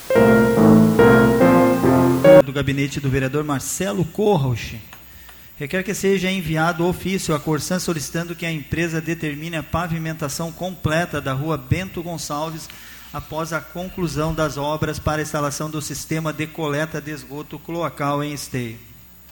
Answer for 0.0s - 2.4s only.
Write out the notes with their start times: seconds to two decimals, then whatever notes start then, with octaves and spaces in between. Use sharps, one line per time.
0.10 C5
0.15 C2 A#2 A3 A#4
0.56 A1 A2 A3 D#4
0.98 C2 A#2 A3 C4 A#4
1.40 A#2 F3 C4 C5
1.83 F2 C3 F3
2.24 D#3 F#3 C#5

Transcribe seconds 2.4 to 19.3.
é do gabinete do vereador Marcelo Corrauch. Requer que seja enviado ofício à Corsan solicitando que a empresa determine a pavimentação completa da rua Bento Gonçalves após a conclusão das obras para a instalação do sistema de coleta de esgoto cloacal em Esteio.